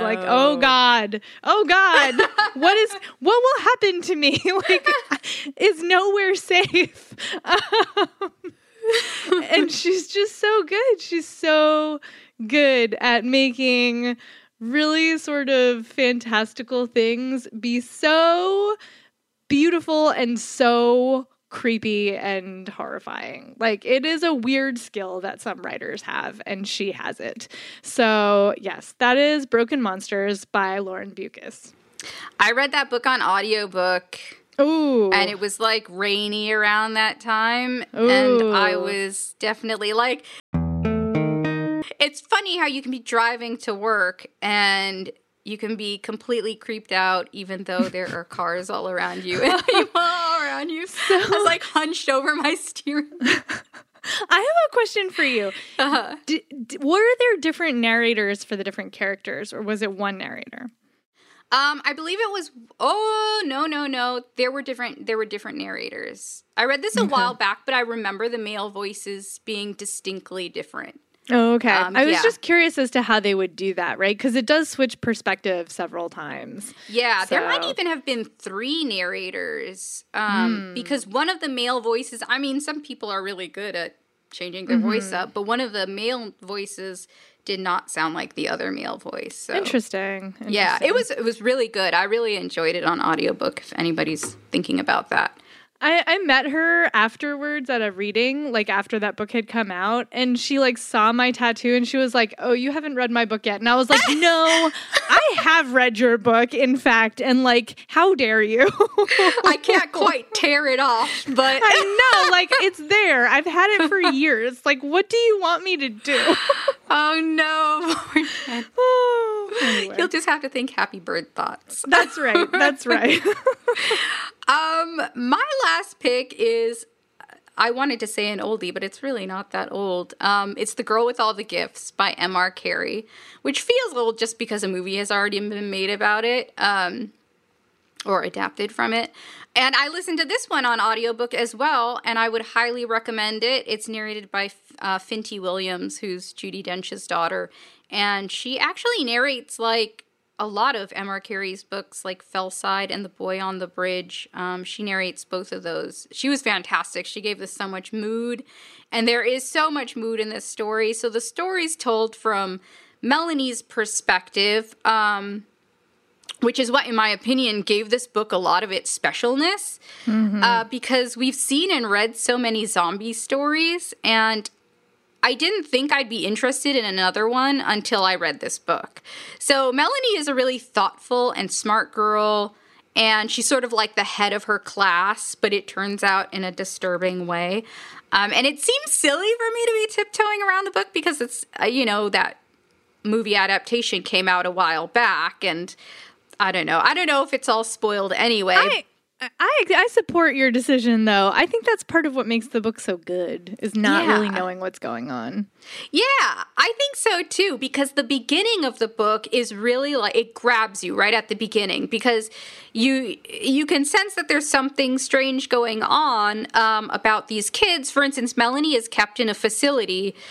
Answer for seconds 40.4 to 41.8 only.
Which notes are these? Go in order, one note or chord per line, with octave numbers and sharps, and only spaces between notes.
E2
A3
D#3
D#4